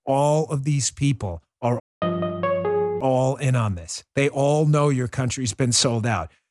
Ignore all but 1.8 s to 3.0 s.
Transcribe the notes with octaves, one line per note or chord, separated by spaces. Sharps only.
G2 F3 D#5
D#5
C#5
G#4